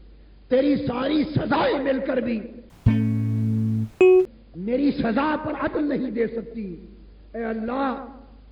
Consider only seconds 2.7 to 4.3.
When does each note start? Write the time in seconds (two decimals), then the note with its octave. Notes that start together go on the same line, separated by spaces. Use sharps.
2.86 A2 A3 C#4
4.01 F#4